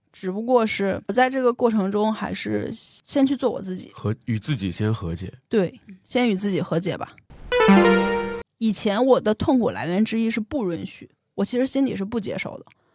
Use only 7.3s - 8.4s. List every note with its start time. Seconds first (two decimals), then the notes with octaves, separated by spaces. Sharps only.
7.52 B4
7.60 A4
7.68 G3
7.76 F4
7.85 A#4